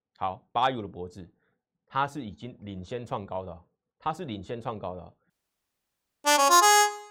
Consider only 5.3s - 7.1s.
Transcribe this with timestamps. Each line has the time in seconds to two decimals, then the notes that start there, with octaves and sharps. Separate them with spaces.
6.26 D4
6.38 C#4
6.50 F4
6.62 G#4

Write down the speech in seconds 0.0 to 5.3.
好，八友的脖子，它是已经领先创高的，它是领先创高的，